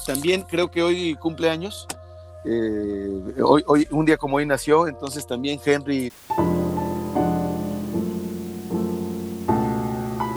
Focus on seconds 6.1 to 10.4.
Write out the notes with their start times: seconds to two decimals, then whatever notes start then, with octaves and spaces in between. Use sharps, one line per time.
6.30 A5
6.38 F1 F2 F3 G#3 D4 B5
6.77 A5
7.15 F1 F2 F3 G#3 D4 F#5
7.93 F#2 F3 A3
8.70 F#2 F3 A3
9.48 C#2 B2 A3 A5
10.20 B5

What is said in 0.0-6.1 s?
también creo que hoy cumple años. Eh, hoy, hoy, un día como hoy nació, entonces también Henry